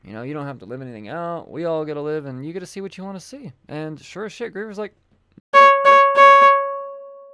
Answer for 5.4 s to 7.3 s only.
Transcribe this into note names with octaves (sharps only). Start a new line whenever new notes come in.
C#5
C#5
C#5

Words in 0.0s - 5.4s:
You know, you don't have to live anything out. We all get to live, and you get to see what you want to see. And sure as shit, Griever's like,